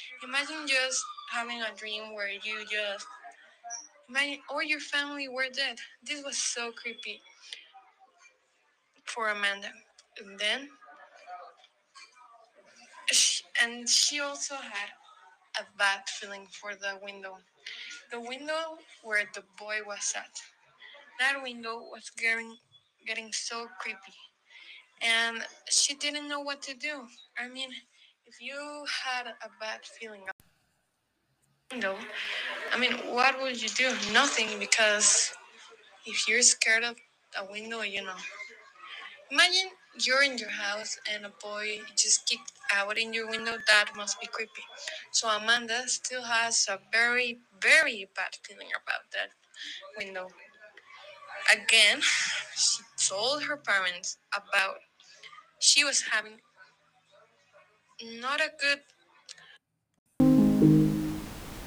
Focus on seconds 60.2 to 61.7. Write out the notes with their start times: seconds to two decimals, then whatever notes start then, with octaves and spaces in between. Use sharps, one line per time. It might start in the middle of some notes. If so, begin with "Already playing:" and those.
Already playing: D#3 C4
60.38 G#3
60.61 D#3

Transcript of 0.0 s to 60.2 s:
Imagine just having a dream where you just imagine all your family were dead. This was so creepy for Amanda. And then she, and she also had a bad feeling for the window. The window where the boy was at. That window was getting getting so creepy. And she didn't know what to do. I mean, if you had a bad feeling window, I mean, what would you do? Nothing because if you're scared of a window, you know. Imagine you're in your house and a boy just kicked out in your window. That must be creepy. So Amanda still has a very, very bad feeling about that window. Again, she told her parents about she was having not a good